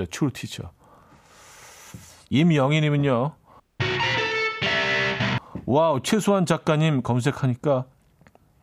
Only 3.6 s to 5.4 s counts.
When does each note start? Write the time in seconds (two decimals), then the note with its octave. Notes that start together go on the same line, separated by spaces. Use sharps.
3.80 C2 F#4
4.00 C5 A#5
4.18 A4
4.63 G3 E5
5.20 B2 G3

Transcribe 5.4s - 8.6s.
Wow, 최수환 작가님 검색하니까